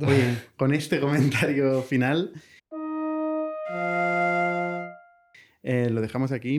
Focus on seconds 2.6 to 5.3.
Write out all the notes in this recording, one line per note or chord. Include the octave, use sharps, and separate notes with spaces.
D#4 D#5
F3 F5